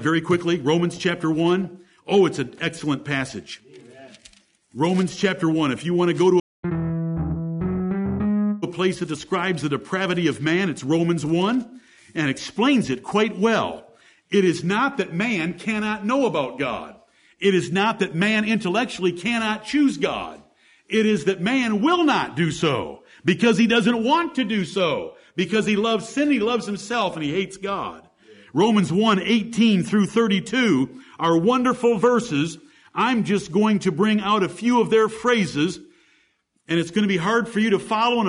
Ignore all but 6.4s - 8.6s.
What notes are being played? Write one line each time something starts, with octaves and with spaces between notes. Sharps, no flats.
F3
E1 E3
D#2 D3
F1 F#3
G3
F2 C3
G#3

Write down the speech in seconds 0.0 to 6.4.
very quickly. Romans chapter 1. Oh, it's an excellent passage. Amen. Romans chapter 1. If you want to go to